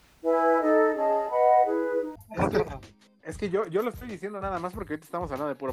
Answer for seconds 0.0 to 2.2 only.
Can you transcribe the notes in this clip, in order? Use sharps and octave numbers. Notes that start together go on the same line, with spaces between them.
E4 B4 E5 G#5
D#4 A4 D#5
C#4 G#4 D#5 A5
B4 D#5 F#5 B5
E4 G#4 B4
D#4